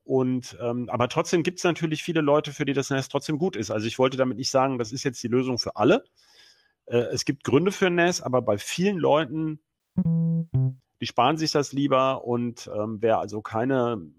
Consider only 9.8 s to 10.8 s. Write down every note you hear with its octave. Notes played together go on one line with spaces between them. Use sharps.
F#3
E3
C3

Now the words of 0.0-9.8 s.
Und ähm, aber trotzdem gibt es natürlich viele Leute, für die das NAS trotzdem gut ist. Also ich wollte damit nicht sagen, das ist jetzt die Lösung für alle. Äh, es gibt Gründe für NAS, aber bei vielen Leuten,